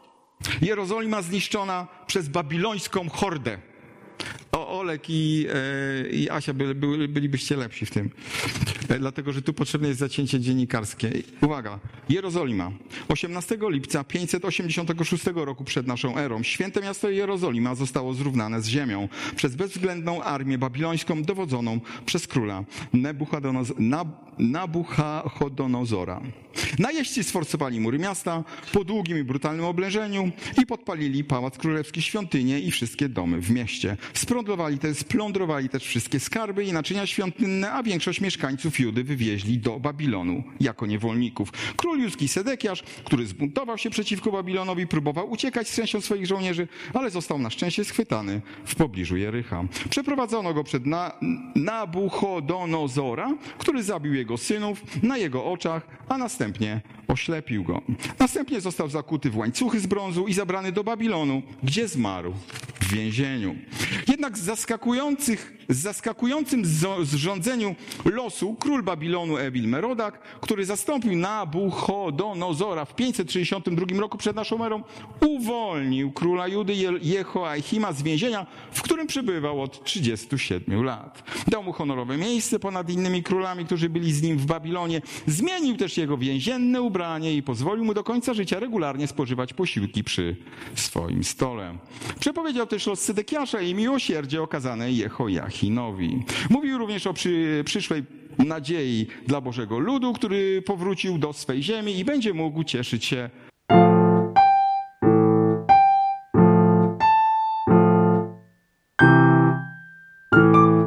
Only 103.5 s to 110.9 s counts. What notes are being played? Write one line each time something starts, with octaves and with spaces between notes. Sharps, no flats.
A2 F3 F5
G5
A2 E3
G5
A2 F3
A5
A2 F3
C3 E3 G6
A2 E3 F6
D6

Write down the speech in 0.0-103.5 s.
Jerozolima zniszczona przez babilońską hordę. O, Olek i, e, i Asia by, by, bylibyście lepsi w tym. E, dlatego, że tu potrzebne jest zacięcie dziennikarskie. Uwaga. Jerozolima. 18 lipca 586 roku przed naszą erą święte miasto Jerozolima zostało zrównane z ziemią przez bezwzględną armię babilońską dowodzoną przez króla Nabuchodonozora. Najeźdźcy sforsowali mury miasta po długim i brutalnym oblężeniu i podpalili pałac królewski, świątynię i wszystkie domy w mieście. Splądrowali też, splądrowali też wszystkie skarby i naczynia świątynne, a większość mieszkańców Judy wywieźli do Babilonu jako niewolników. Król Judzki Sedekiasz, który zbuntował się przeciwko Babilonowi, próbował uciekać z częścią swoich żołnierzy, ale został na szczęście schwytany w pobliżu Jericha. Przeprowadzono go przed na, Nabuchodonozora, który zabił jego synów na jego oczach, a następnie oślepił go. Następnie został zakuty w łańcuchy z brązu i zabrany do Babilonu, gdzie zmarł więzieniu. Jednak z zaskakujących, z zaskakującym zrządzeniu losu król Babilonu Ebil Merodak, który zastąpił Nabuchodonozora w 562 roku przed naszą erą, uwolnił króla Judy Jehoachima z więzienia, w którym przebywał od 37 lat. Dał mu honorowe miejsce ponad innymi królami, którzy byli z nim w Babilonie. Zmienił też jego więzienne ubranie i pozwolił mu do końca życia regularnie spożywać posiłki przy swoim stole. Przepowiedział też los Sydekiasza i miłosierdzie okazane Jehoiachinowi. Mówił również o przy, przyszłej nadziei dla Bożego ludu, który powrócił do swej ziemi i będzie mógł cieszyć się